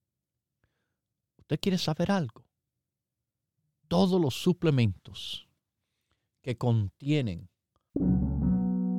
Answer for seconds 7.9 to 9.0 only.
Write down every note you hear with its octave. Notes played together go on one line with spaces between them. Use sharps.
C#4
C#2 B2 F#3 B3
A3 C#4
F#3 B3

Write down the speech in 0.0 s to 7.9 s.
¿usted quiere saber algo? Todos los suplementos que contienen